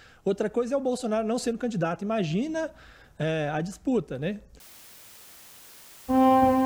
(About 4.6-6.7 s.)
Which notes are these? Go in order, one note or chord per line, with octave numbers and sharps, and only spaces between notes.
C4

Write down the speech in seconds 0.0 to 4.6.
Outra coisa é o Bolsonaro não sendo candidato. Imagina é, a disputa, né?